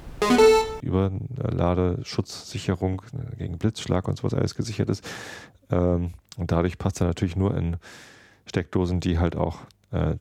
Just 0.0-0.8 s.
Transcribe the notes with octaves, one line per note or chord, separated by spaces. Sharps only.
G#3
B3
A4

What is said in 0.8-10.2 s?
Überladeschutzsicherung gegen Blitzschlag und sowas alles gesichert ist. Ähm, und dadurch passt er natürlich nur in Steckdosen, die halt auch äh,